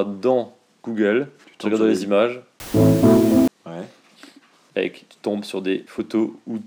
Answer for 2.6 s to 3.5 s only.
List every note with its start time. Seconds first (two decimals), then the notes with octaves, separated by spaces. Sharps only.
2.74 A2 E3 A3 C4 E4
3.03 B2 A3 E4
3.31 C4 E4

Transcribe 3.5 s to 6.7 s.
Ouais. Mec, tu tombes sur des photos où